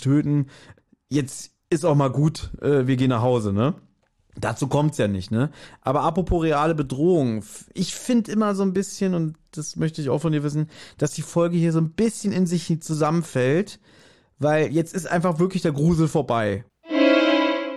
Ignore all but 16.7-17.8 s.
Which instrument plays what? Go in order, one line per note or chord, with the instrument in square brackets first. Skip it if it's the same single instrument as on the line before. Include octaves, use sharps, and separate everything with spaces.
[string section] C#4 E4 C5 [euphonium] D#4